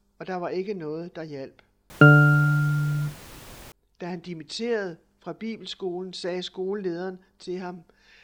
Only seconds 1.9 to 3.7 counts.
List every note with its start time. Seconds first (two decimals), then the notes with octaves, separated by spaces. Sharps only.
2.01 D3 F6